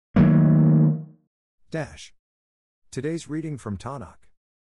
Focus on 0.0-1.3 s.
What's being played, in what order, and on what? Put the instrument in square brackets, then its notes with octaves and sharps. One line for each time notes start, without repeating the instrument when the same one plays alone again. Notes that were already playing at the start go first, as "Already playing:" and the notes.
[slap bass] D#3 F#3 A3 A#3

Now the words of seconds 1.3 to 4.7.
Dash. Today's reading from Tanakh.